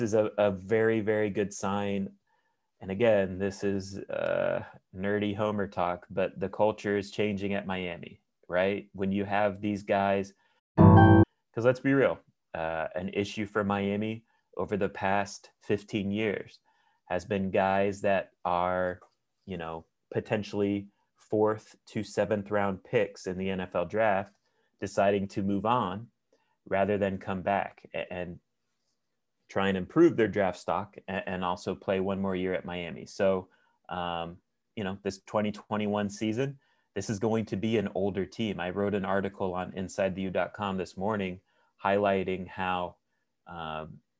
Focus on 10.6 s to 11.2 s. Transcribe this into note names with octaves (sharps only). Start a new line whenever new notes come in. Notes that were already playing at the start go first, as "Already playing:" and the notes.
A1 G2 E3 A5
G5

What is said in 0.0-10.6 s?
is a, a very, very good sign. And again, this is uh, nerdy Homer talk, but the culture is changing at Miami, right? When you have these guys,